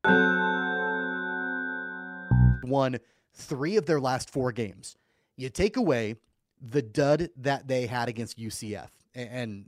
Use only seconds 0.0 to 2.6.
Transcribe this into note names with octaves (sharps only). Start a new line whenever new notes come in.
F#3 C4 A4 F#6 G6
B1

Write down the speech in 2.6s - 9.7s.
won three of their last four games. You take away the dud that they had against UCF, and